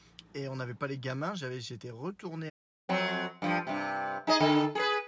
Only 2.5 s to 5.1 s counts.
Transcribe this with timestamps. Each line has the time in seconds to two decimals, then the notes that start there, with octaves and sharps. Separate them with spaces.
2.89 F2 F#3 C4
3.42 G2 F3
3.67 G2 C3
4.27 D#4 G#4 D#5
4.40 D3 D#3 A4
4.75 G#4 A4 B4